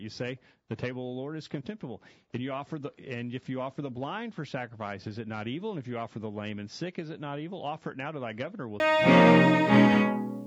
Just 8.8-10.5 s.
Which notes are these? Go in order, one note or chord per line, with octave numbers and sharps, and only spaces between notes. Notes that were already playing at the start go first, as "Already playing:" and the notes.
Already playing: D#4
C3 F3 A#3 C#4
B2 G#3 C#4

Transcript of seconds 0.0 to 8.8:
you say, The table of the Lord is contemptible. And you offer the, and if you offer the blind for sacrifice, is it not evil? And if you offer the lame and sick, is it not evil? Offer it now to thy governor. Will